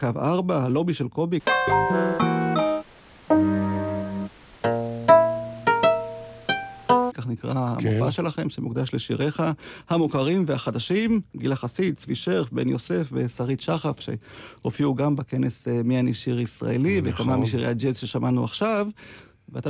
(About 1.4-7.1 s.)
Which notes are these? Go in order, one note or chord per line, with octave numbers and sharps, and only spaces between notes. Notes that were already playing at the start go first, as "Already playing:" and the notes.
C5 D5 F#5 C#6
G#1 G4 F#5 A#5
E3 F#3
E3 A#3 F#4 G#5 C#6 E6
D#4 G#5 E6
G2 D#4
A#2
E4
A#4
E5
G5
B3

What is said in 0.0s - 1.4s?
קו 4, הלובי של קובי,